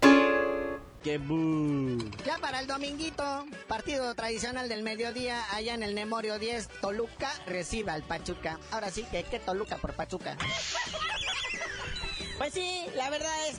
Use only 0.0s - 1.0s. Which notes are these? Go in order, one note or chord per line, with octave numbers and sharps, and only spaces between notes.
C#4 D4 F4 G#4 A4 C#5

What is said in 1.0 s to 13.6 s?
que buh. Ya para el dominguito, partido tradicional del mediodía, allá en el Nemorio 10, Toluca recibe al Pachuca. Ahora sí que qué Toluca por Pachuca. Pues sí, la verdad es